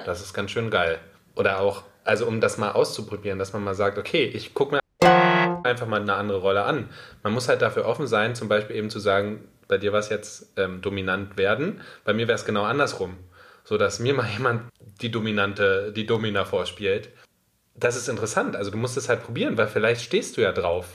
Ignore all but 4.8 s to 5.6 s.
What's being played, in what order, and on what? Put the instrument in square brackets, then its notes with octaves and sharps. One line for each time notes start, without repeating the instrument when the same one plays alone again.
[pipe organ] D#3 F#3 E5 [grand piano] F3 [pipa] C5 F#5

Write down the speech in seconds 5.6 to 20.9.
einfach mal eine andere Rolle an. Man muss halt dafür offen sein, zum Beispiel eben zu sagen, bei dir war es jetzt ähm, dominant werden, bei mir wäre es genau andersrum. So dass mir mal jemand die Dominante, die Domina vorspielt. Das ist interessant. Also du musst es halt probieren, weil vielleicht stehst du ja drauf.